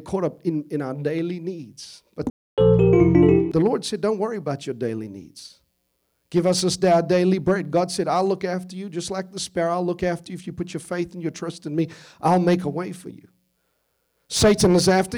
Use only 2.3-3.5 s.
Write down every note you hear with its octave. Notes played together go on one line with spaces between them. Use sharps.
A#1 A#2 F3 A4 C5
G4 A#4
F4
F2 C3 F3 E4
D4 F4
A4
E4 G4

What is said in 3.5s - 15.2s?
the Lord said, Don't worry about your daily needs. Give us this day our daily bread. God said, I'll look after you just like the sparrow. I'll look after you. If you put your faith and your trust in me, I'll make a way for you. Satan is after